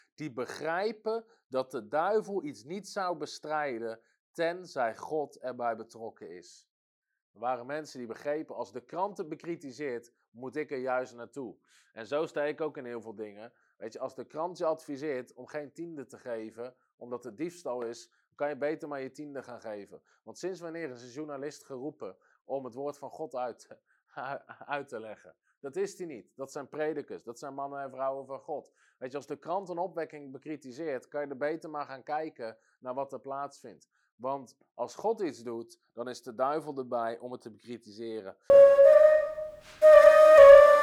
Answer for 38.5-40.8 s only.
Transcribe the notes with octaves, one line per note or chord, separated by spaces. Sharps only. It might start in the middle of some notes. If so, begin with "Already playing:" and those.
Already playing: C#5
D#5
D5
D#5
D#5
D5
D#5
C#5
D5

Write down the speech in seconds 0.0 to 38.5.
die begrijpen dat de duivel iets niet zou bestrijden tenzij God erbij betrokken is. Er waren mensen die begrepen, als de krant het bekritiseert, moet ik er juist naartoe. En zo sta ik ook in heel veel dingen. Weet je, als de krant je adviseert om geen tiende te geven, omdat het diefstal is, kan je beter maar je tiende gaan geven. Want sinds wanneer is een journalist geroepen om het woord van God uit, uit te leggen? Dat is hij niet. Dat zijn predikers. Dat zijn mannen en vrouwen van God. Weet je, als de krant een opwekking bekritiseert, kan je er beter maar gaan kijken naar wat er plaatsvindt. Want als God iets doet, dan is de duivel erbij om het te bekritiseren.